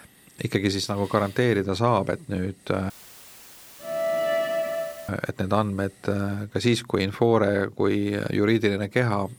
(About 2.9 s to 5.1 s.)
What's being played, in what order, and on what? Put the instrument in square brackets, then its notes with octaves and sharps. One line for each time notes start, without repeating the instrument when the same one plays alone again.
[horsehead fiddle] D5 E5